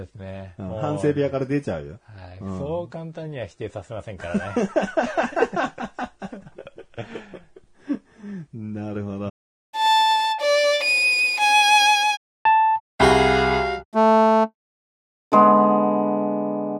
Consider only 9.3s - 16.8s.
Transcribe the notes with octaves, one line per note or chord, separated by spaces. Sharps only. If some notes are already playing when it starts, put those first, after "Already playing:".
A5
D5
D#7
G#5
A5
C2 G3 F#4 G#4 F5
A3
D3 G#3 B3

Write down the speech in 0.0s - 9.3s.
ですね。うん反省部屋から出ちゃうよ。はい、うんそう簡単には否定させませんからね。なるほど。